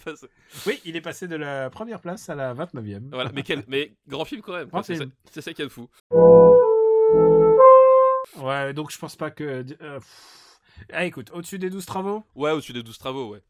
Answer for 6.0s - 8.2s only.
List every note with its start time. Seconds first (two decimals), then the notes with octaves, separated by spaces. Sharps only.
6.13 A1 G#2 F3 G#3 B4
6.62 A4
7.11 G#1 G#2 E3
7.59 C5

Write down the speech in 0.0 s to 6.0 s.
parce- Oui, il est passé de la première place à la 29e. Voilà, mais quel, mais grand film quand même. quoi. C'est, ça, film. c'est ça qui est fou.